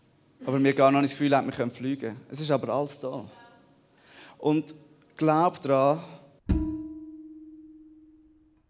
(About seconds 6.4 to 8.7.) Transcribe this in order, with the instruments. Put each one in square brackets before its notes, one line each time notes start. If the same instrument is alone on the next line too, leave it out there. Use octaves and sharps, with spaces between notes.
[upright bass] D#4 E4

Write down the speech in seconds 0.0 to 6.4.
aber wir gar noch nicht das Gefühl haben, wir können fliegen. Es ist aber alles da. Und glaub daran,